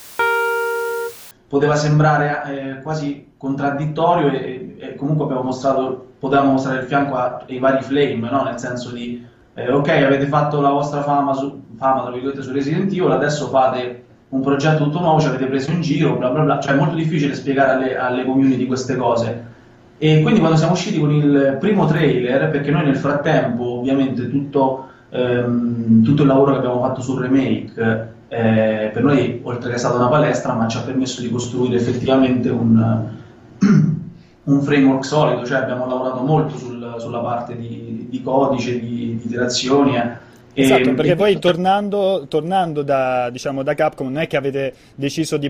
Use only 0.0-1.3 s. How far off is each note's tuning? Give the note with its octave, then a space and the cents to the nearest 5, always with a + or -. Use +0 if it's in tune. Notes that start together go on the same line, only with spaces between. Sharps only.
G4 +0 A#4 +0